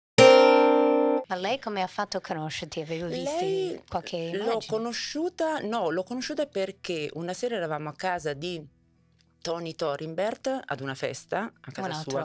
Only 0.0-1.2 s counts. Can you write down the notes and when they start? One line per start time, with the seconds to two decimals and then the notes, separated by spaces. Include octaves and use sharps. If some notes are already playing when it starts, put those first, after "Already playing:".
0.18 C4 D4 A#4